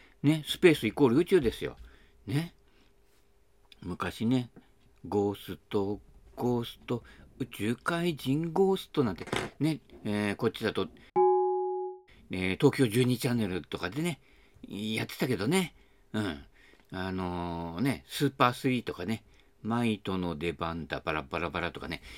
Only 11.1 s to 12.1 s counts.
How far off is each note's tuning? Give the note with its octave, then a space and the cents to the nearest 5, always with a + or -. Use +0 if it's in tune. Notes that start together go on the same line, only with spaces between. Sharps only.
F#4 +0 G#5 +0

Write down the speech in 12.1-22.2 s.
えー、東京12チャンネルとかでね、やってたけどね。うん。あのー、ね、スーパー3とかね、マイトの出番だ、バラバラバラとかね、